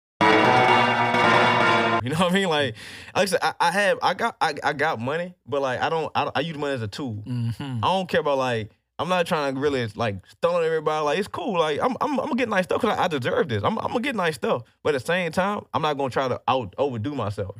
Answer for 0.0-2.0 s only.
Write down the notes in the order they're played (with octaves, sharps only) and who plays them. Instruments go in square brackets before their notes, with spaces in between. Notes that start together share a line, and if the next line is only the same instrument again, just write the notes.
[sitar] G#2
A#2
B2
A#2
A#2
A#2
A2
A#2
A2